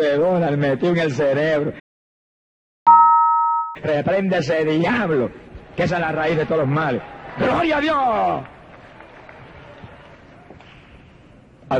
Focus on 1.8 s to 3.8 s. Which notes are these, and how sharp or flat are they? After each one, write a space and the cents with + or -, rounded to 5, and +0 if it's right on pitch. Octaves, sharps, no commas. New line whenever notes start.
A#5 +0 E6 -45